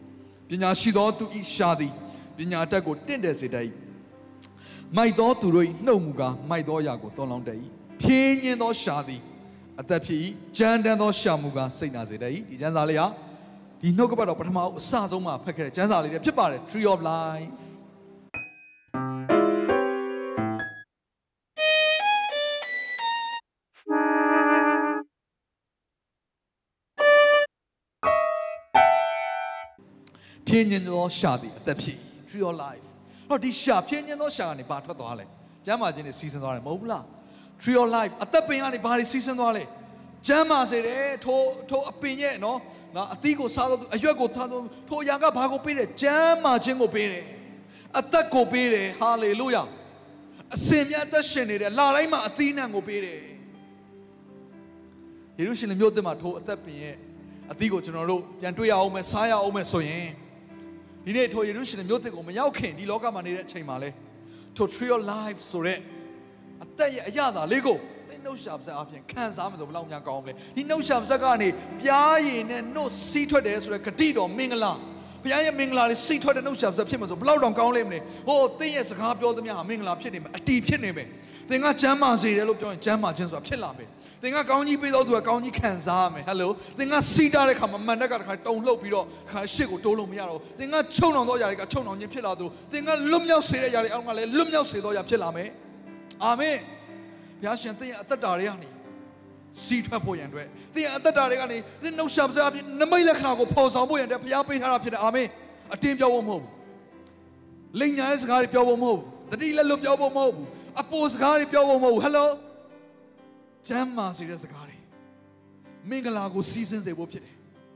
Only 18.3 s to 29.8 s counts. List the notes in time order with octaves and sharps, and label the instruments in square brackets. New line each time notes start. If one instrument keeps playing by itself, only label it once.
[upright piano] D#7
C3
G#3 E4 F4 D5
C4 G4 B4 C#5
A2
G#6
[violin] D#5
G#5
D5
B6
A#5
[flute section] D4 D#4 G#4
[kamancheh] D5
[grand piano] D#5 E5 C#6 D#6
E5 F#5 G5 A5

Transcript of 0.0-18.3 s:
ပညာရှိသောသူ၏ရှာသည်ပညာတတ်ကိုတင့်တယ်စေတတ်၏။မိုက်သောသူတို့၏နှုတ်မူကားမိုက်သောအရာကိုသွန်လောင်းတတ်၏။ဖြင်းခြင်းသောရှာသည်အသက်ဖြစ်၏။ကြမ်းတမ်းသောရှာမူကားစိတ်နာစေတတ်၏။ဒီကျမ်းစာလေးဟာ ဒီနှုတ်ကပတ်တော်ပထမအစဆုံးမှာဖတ်ခဲ့တဲ့ကျမ်းစာလေးတွေဖြစ်ပါတယ် Tree of Life